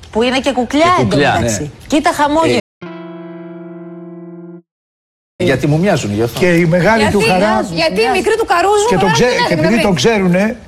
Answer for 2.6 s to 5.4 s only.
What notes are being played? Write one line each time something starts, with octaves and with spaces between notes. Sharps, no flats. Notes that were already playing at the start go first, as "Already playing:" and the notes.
F3 E4